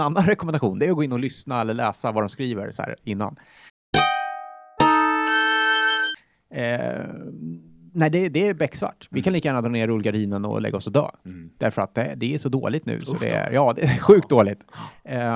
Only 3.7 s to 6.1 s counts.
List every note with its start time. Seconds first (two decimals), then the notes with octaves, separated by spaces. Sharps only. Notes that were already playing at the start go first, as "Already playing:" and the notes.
3.94 D#5 F#5 G5
4.80 D#4 A4
5.29 G6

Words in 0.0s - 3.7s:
annan rekommendation. Det är att gå in och lyssna eller läsa vad de skriver så här innan.